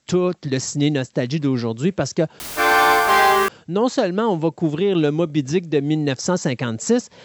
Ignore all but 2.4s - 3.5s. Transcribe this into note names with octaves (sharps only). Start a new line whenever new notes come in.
D4 F4 A4 G5 C6 D6
G#3 G4 C6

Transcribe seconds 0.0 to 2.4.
tout le ciné nostalgie d'aujourd'hui parce que